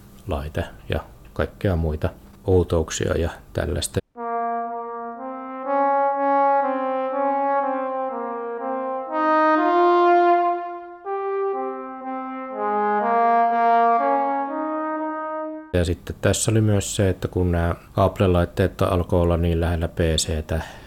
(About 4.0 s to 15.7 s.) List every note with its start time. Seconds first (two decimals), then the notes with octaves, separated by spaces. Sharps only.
4.18 A#3
4.67 A#3
5.16 C4
5.65 C#4
6.14 C#4
6.63 C4
7.13 C#4
7.62 C4
8.11 A#3
8.60 C4
9.09 D#4
9.57 F4
11.06 G4
11.54 C4
12.03 C4
12.53 G#3
13.02 A#3
13.51 A#3
13.99 C#4
14.49 D#4
14.99 D#4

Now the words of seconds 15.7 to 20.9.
Ja sitten tässä oli myös se, että kun nämä Apple-laitteet alkoi olla niin lähellä PCtä,